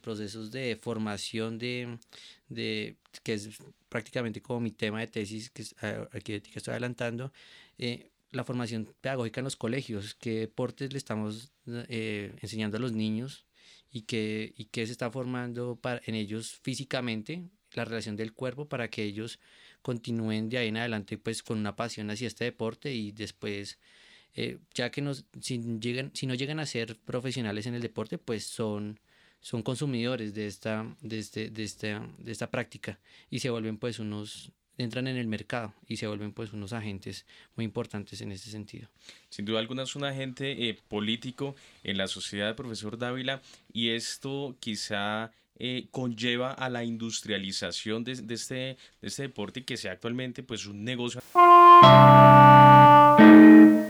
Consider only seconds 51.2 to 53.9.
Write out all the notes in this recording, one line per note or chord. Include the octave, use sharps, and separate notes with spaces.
F4
C2 D4 E5
A3 D#4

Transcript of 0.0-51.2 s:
procesos de formación de, de que es prácticamente como mi tema de tesis que, aquí que estoy adelantando, eh, la formación pedagógica en los colegios, qué deportes le estamos eh, enseñando a los niños, y que, y que se está formando para, en ellos físicamente la relación del cuerpo para que ellos continúen de ahí en adelante pues con una pasión hacia este deporte y después eh, ya que nos, si, llegan, si no llegan a ser profesionales en el deporte pues son, son consumidores de esta, de, este, de, esta, de esta práctica y se vuelven pues unos entran en el mercado y se vuelven pues unos agentes muy importantes en ese sentido. Sin duda alguna es un agente eh, político en la sociedad, profesor Dávila, y esto quizá eh, conlleva a la industrialización de, este, de este deporte que sea actualmente pues un negocio